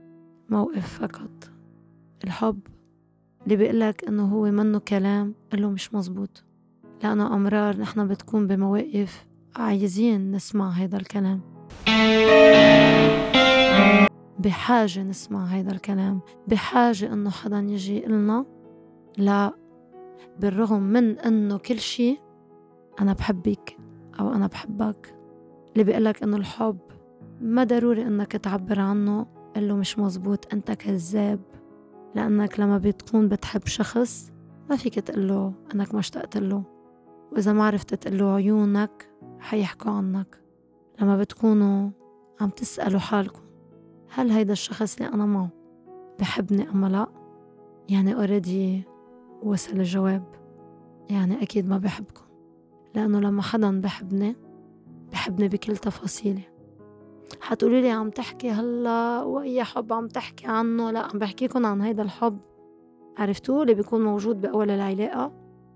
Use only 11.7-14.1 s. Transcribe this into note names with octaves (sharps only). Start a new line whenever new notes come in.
A3
C#4 D#5
D#3 A3
C4 F5
G3 G#3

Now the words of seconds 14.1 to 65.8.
بحاجة نسمع هيدا الكلام. بحاجة إنه حدا يجي يقلنا لا بالرغم من إنه كل شي أنا بحبك أو أنا بحبك. اللي بيقلك إنه الحب ما ضروري إنك تعبر عنه قله مش مزبوط أنت كذاب. لأنك لما بتكون بتحب شخص ما فيك تقله أنك ما اشتقت له. وإذا ما عرفت تقله عيونك حيحكوا عنك. لما بتكونوا عم تسألوا حالكم هل هيدا الشخص اللي أنا معه بحبني أم لا؟ يعني اوريدي وصل الجواب. يعني أكيد ما بحبكم لأنه لما حدا بحبني بحبني بكل تفاصيلي. حتقولي لي عم تحكي هلا وأي حب عم تحكي عنه؟ لا عم بحكيكم عن هيدا الحب. عرفتوا اللي بيكون موجود بأول العلاقة؟